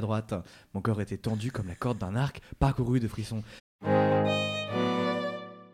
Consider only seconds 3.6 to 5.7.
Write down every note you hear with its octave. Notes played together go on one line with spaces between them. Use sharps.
G#2 D#3 G#3 C4
D#5
A2 F#3 B3 D5